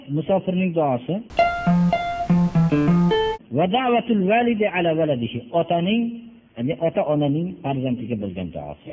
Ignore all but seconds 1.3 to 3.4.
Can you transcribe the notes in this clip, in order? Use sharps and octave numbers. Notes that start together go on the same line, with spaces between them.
F5
F3
F5
F3
E3
D3
F3
A4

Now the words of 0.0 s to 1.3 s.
musofirning duosi.